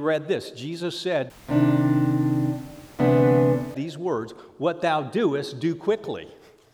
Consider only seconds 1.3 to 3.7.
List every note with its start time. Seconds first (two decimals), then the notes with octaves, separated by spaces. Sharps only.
1.48 C3 D#3 D4
2.99 D2 C3 E3 B3 D4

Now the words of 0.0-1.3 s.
read this Jesus said